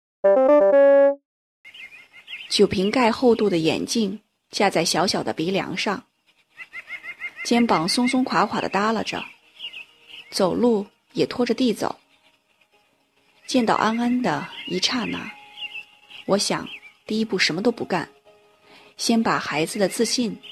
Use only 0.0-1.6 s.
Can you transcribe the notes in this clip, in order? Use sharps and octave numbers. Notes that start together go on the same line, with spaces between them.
G3
C4
D4
G3
C#4